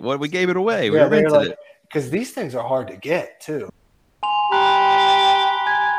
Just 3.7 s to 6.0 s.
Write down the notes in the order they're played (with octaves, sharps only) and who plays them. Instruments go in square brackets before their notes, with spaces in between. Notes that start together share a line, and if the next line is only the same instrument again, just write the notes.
[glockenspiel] G#5 C6 F7
[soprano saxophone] G4 [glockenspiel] A#5 B5 F#6
[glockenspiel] G#5 G#6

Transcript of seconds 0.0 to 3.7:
What we gave it away. Yeah, they were rented like, it. because these things are hard to get too.